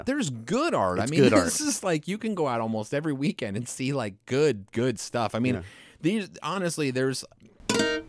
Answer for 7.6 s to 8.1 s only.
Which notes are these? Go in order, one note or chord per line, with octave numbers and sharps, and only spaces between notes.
D#4 A#4 B4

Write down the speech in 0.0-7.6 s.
there's good art. I mean, good art. this is like you can go out almost every weekend and see like good, good stuff. I mean, Yeah. these honestly, there's